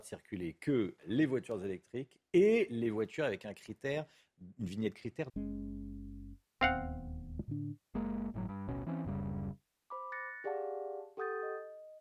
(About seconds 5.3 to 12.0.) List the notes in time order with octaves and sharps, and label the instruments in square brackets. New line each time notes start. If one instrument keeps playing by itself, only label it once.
[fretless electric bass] F#1 G#3 C#4
[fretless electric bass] D1 D#2 B3 [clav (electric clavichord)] C4 F5 F#5
[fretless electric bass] A2 D3 D4
[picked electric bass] F#1 G#3 A#3
G1 A2 F#3
G2
D1 A1 B2 C#4
E3 C4 C#4
D1 F#2 C#3 G3
[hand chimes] C5 B5 D6
F#6 A6 A#6 C#7
G4 G#4 D5 F5 F#5 A5
G4 A4 F#5 D#6 G6 A6
D#5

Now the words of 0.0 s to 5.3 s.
de circuler que les voitures électriques et les voitures avec un critère, une vignette critère